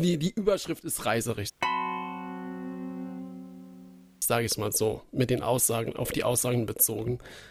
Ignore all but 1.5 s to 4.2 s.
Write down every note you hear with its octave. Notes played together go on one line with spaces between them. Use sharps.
F#3 C4 F#4 A5 B5 C6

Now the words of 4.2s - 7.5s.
sage ich mal so, mit den Aussagen, auf die Aussagen bezogen.